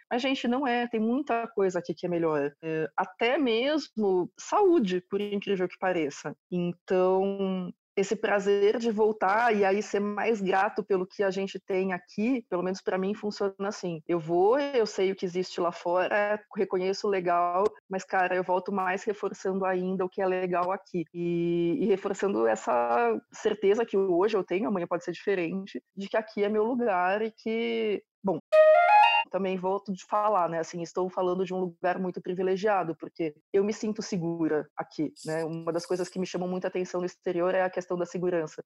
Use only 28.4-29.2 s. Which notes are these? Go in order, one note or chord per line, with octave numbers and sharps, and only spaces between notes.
D#5
F5
G#5
A#5